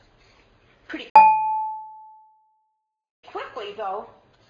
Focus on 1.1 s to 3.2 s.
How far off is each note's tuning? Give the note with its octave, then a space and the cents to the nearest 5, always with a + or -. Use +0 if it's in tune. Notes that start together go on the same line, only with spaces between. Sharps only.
A5 -25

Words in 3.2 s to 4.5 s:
quickly, though,